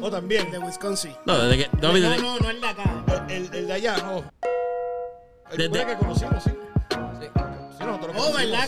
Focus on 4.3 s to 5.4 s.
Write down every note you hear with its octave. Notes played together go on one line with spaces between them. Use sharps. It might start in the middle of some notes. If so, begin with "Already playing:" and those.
B4 F5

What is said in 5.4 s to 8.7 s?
El Desde- que conocimos, sí. Sí, nosotros lo Oh, ¿verdad?